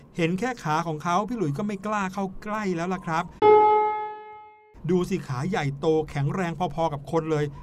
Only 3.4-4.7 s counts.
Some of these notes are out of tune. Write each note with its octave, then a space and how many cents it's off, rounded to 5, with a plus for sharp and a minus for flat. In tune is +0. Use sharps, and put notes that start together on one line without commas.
G#4 +40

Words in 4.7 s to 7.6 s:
ดูสิขาใหญ่โตแข็งแรงพอๆกับคนเลย